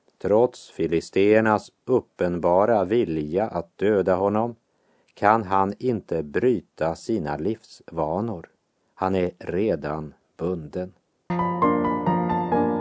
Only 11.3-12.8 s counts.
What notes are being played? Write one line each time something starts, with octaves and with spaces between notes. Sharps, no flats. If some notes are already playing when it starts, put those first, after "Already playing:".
Already playing: F3 A#5
B5
A#3 D4 C6
B5
F3 A#5
A5
A#3 D4 G#5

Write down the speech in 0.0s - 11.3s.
trots filisternas uppenbara vilja att döda honom, kan han inte bryta sina livsvanor. Han är redan bunden.